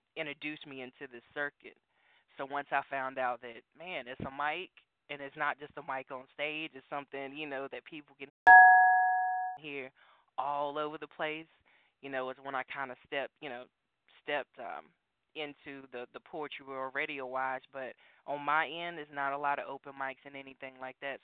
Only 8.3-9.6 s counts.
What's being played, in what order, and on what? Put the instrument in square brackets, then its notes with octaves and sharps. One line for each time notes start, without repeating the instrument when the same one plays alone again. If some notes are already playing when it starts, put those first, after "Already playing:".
[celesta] F#5 A#5 G#6